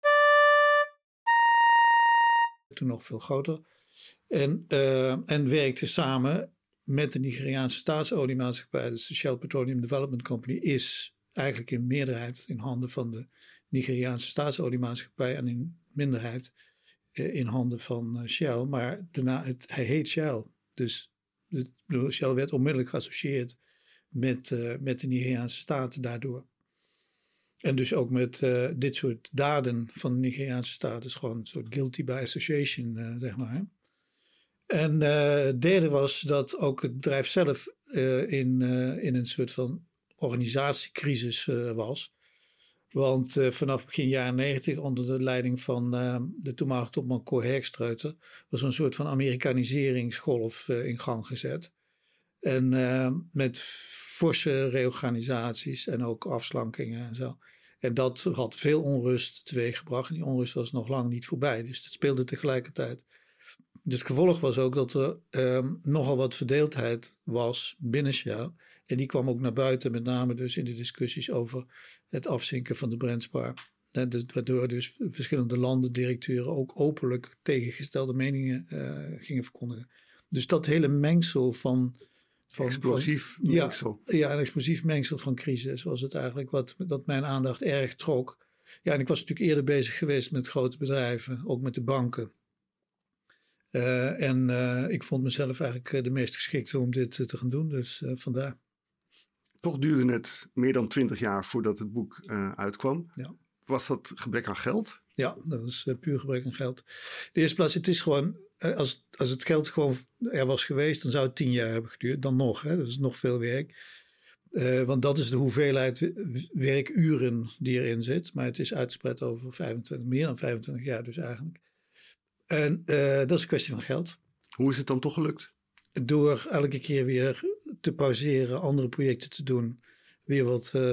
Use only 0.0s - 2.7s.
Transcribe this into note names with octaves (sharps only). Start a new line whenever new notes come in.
D5
A#5